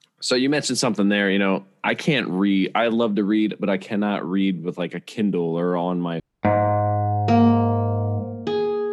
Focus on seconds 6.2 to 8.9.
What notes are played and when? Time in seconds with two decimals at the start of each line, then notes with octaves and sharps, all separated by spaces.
6.45 G#2
7.28 A#3
8.47 G#4